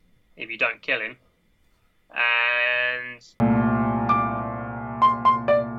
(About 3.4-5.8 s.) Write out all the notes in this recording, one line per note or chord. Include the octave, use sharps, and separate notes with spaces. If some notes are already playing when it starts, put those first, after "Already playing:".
Already playing: C2 A#2 A3
D6
C6
C6
D5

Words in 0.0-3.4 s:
if you don't kill him, and